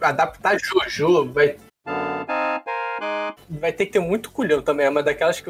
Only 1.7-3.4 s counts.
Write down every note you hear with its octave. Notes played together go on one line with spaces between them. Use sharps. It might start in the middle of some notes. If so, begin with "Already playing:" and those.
F#2 D3 B3 F5 A5
C4 D#4 F5 G#5 A5
A#4 C5 F5 G#5
G#3 D#4 G#5 C6 D6 F#6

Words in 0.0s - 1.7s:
adaptar Jojo vai,